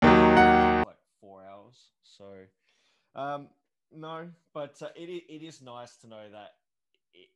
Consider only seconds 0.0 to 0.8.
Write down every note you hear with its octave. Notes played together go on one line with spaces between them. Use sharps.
D#2 D#3 F#3
F#5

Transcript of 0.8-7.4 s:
like four hours so um no but uh, it, it is nice to know that it,